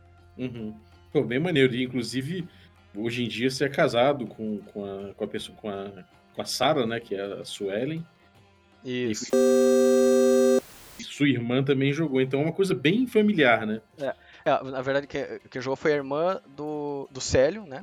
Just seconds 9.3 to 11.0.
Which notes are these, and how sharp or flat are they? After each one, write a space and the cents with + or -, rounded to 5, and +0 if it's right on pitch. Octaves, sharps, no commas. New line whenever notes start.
B3 +0 G4 +0 C5 +0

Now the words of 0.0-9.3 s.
Uhum. Pô, bem maneiro. E, inclusive, hoje em dia você é casado com, com, a, com a pessoa, com a, com a Sarah, né? Que é a Suelen. Isso.